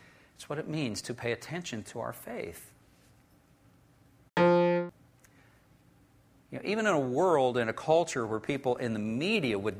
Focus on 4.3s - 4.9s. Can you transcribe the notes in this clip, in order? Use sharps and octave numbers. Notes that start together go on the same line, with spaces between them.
F3